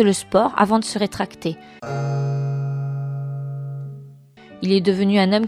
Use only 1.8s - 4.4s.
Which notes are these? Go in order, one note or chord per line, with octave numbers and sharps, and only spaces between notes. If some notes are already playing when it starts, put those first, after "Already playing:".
A#2 C#3